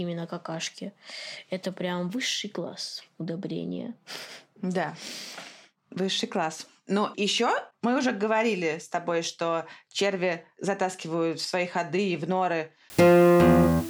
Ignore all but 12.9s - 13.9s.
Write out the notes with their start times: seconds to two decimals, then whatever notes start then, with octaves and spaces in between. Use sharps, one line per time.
12.98 F3 F4
13.40 E2